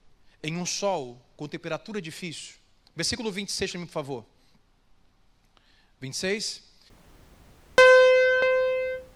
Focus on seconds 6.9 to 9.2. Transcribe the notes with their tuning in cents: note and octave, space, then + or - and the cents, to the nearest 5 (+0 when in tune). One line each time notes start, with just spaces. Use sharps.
C5 -40
C5 -30